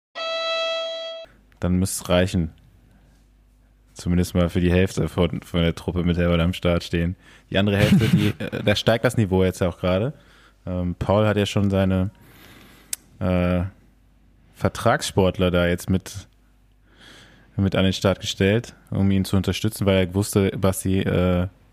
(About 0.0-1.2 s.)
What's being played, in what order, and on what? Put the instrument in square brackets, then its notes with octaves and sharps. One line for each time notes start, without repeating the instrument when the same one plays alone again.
[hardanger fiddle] E5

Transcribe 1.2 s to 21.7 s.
dann müsste es reichen. Zumindest mal für die Hälfte von, von der Truppe, mit da am Start stehen. Die andere Hälfte, die, äh, da steigt das Niveau jetzt ja auch gerade. Ähm, Paul hat ja schon seine äh, Vertragssportler da jetzt mit, mit an den Start gestellt, um ihn zu unterstützen, weil er wusste, Basti, äh,